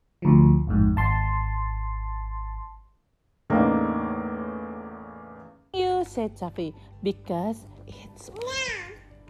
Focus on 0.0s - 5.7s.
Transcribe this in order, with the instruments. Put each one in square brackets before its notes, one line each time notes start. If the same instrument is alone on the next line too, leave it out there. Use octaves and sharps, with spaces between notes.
[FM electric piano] D2 F3
A1 F2 G#2
G#1 A5 C6
[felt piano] E2 A2 C#3 A#3 D4 D#4